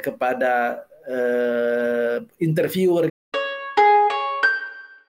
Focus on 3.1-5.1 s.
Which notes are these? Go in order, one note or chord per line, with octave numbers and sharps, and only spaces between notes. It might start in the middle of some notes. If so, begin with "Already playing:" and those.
C#5
G#4
C#5
G6